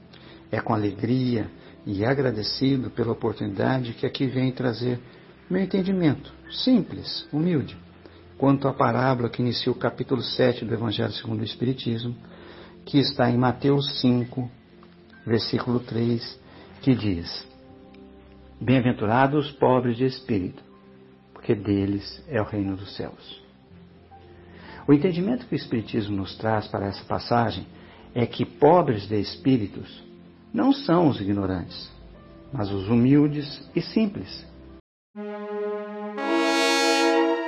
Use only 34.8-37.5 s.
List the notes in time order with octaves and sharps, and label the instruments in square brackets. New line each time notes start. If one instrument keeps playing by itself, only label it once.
[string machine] G#3
[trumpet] C#4 [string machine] E4 A#4 A#5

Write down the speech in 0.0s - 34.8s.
É com alegria e agradecido pela oportunidade que aqui vem trazer meu entendimento, simples, humilde, quanto à parábola que inicia o capítulo 7 do Evangelho segundo o Espiritismo, que está em Mateus 5, versículo 3, que diz: Bem-aventurados os pobres de espírito, porque deles é o reino dos céus. O entendimento que o Espiritismo nos traz para essa passagem é que pobres de espíritos não são os ignorantes, mas os humildes e simples.